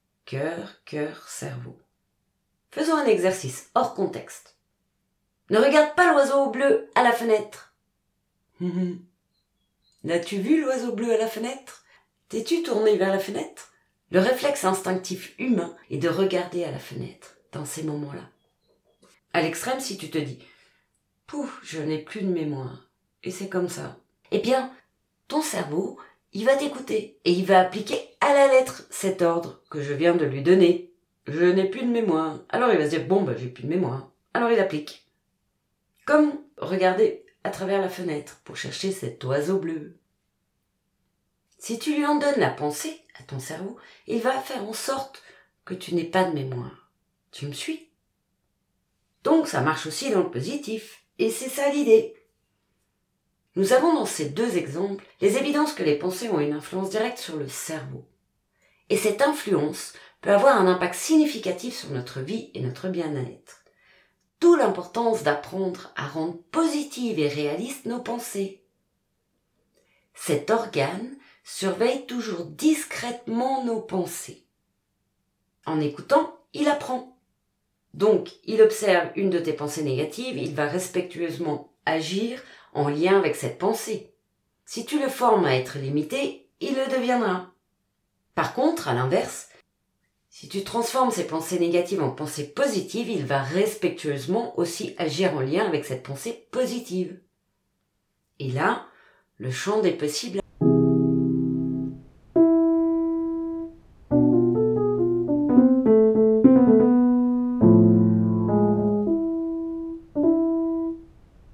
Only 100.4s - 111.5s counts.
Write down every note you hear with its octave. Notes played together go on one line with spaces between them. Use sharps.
C3 E3 G#4
E4
B2 D4
F4
A4
G#4
F4
D4
B3
C4
A3
A3
C4
B3
A3
B3
A2 F3
G#3
G#3
E4
D4
E4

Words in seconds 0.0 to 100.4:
cœur, cœur, cerveau. Faisons un exercice hors contexte. Ne regarde pas l'oiseau bleu à la fenêtre. N'as-tu vu l'oiseau bleu à la fenêtre? T'es-tu tourné vers la fenêtre? Le réflexe instinctif humain est de regarder à la fenêtre dans ces moments-là. À l'extrême, si tu te dis Pouf, je n'ai plus de mémoire. Et c'est comme ça. Eh bien, ton cerveau, il va t'écouter et il va appliquer à la lettre cet ordre que je viens de lui donner. Je n'ai plus de mémoire. Alors il va se dire bon bah j'ai plus de mémoire. Alors il applique. Comme regarder à travers la fenêtre pour chercher cet oiseau bleu. Si tu lui en donnes la pensée à ton cerveau, il va faire en sorte que tu n'aies pas de mémoire. Tu me suis Donc ça marche aussi dans le positif. Et c'est ça l'idée. Nous avons dans ces deux exemples les évidences que les pensées ont une influence directe sur le cerveau. Et cette influence peut avoir un impact significatif sur notre vie et notre bien-être. L'importance d'apprendre à rendre positives et réalistes nos pensées. Cet organe surveille toujours discrètement nos pensées. En écoutant, il apprend. Donc, il observe une de tes pensées négatives, il va respectueusement agir en lien avec cette pensée. Si tu le formes à être limité, il le deviendra. Par contre, à l'inverse, Si tu transformes ces pensées négatives en pensées positives, il va respectueusement aussi agir en lien avec cette pensée positive. Et là, le champ des possibles